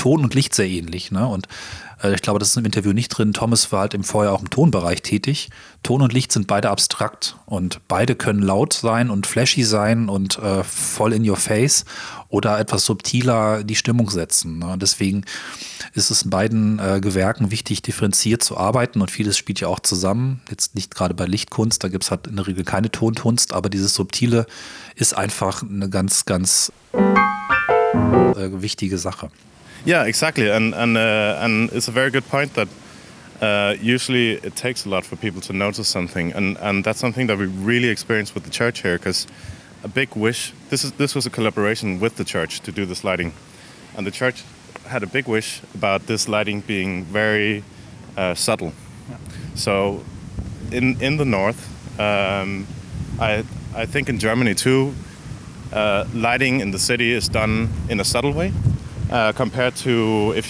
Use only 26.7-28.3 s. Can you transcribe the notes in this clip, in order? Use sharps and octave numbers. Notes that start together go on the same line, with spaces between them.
G3 A3 B3
G#5 C#6 D#6 G6 C7
D6 F6 G6 A6 D7 E7
A4 B4 F5
E2 G#2
B2 D#3 F3 F#3 B3 G4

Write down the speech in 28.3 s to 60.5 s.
äh, wichtige Sache. Yeah, exactly, and and uh, and it's a very good point that uh, usually it takes a lot for people to notice something, and, and that's something that we really experience with the church here. Because a big wish. This is this was a collaboration with the church to do this lighting, and the church had a big wish about this lighting being very uh, subtle. Yeah. So, in in the north, um, I I think in Germany too, uh, lighting in the city is done in a subtle way, uh, compared to if